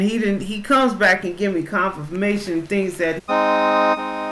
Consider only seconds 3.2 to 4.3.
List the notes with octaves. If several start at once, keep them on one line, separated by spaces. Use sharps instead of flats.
G#3 C4 D#4 D#6
G#3 C4 D#4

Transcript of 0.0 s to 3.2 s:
He didn't. He comes back and give me confirmation things that